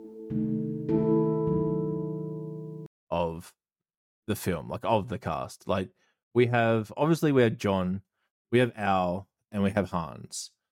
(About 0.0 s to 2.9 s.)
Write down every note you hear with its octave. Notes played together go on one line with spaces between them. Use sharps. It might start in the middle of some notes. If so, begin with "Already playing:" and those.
Already playing: A3 E4 A4
C3 D#3 A3 D#4
D#3 A3 E4 A4
D#3 F#3 A3 D#4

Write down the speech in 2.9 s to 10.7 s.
of the film, like of the cast. Like we have obviously we have John, we have Al, and we have Hans.